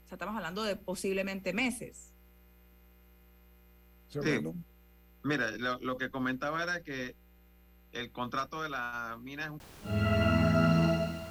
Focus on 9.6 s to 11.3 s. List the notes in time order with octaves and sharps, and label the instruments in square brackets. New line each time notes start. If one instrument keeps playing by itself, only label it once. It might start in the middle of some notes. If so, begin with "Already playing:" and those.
[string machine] E2 E5 F6 [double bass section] G#2 G#3 A3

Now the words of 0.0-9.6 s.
O sea, estamos hablando de posiblemente meses. Sí. Mira, lo, que comentaba era que el contrato de la mina es un